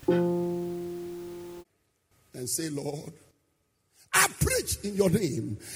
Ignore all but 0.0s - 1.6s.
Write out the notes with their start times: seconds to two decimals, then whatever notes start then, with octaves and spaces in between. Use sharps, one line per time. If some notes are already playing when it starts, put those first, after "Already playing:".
0.08 F3